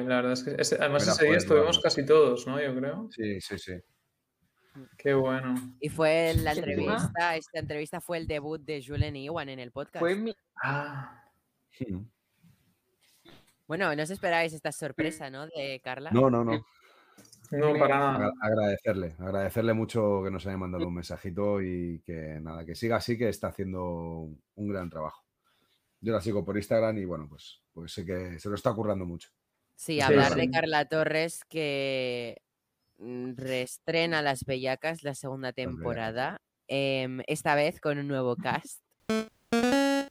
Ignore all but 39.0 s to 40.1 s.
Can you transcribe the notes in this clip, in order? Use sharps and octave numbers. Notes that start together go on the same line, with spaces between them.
A3
A#3
B3
C#4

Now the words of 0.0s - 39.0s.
La verdad es que. ese- además, Era ese día estuvimos casi todos, ¿no? Yo creo. Sí, sí, sí. Qué bueno. Y fue la entrevista, esta entrevista fue el debut de Julen Iwan en el podcast. Fue mi... Ah. Bueno, no os esperáis esta sorpresa, ¿no? De Carla. No, no, no. no, para nada. Agradecerle, agradecerle mucho que nos haya mandado un mensajito y que nada, que siga así, que está haciendo un gran trabajo. Yo la sigo por Instagram y bueno, pues, pues sé que se lo está currando mucho. Sí, hablar sí. de Carla Torres que reestrena Las Bellacas la segunda temporada, em, esta vez con un nuevo cast.